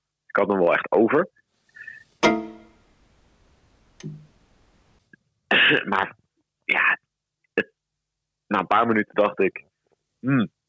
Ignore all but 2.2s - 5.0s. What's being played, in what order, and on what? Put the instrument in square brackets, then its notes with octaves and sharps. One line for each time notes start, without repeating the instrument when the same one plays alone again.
[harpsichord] A3 D#4 E4 A#4 E5 F5